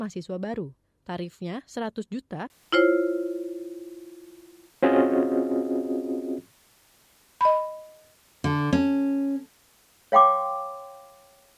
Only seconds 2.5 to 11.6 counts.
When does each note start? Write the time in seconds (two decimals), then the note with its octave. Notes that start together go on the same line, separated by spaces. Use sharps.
2.72 E4 F4 C5 C#5
4.83 C4 C#4 F4 F#4 G#4 D#5
7.41 D#5 B5
8.44 D3
8.73 C#4
10.12 C#5 F5 G5 C6 D6